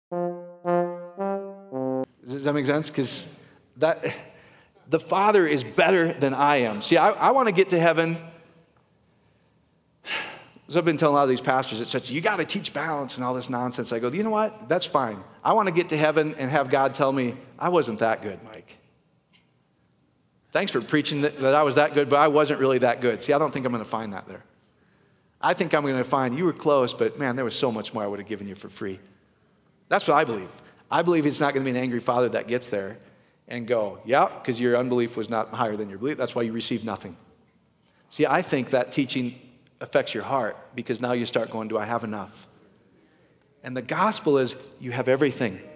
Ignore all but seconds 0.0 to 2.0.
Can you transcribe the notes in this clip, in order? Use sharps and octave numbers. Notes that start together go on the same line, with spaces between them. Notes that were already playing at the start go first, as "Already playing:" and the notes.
F3
F3
G3
C3